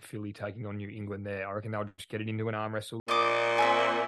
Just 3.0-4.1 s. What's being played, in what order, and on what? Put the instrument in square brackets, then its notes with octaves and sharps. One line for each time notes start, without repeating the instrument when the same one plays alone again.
[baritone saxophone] A#2 [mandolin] D#5 D6
[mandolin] C4 E5 G#5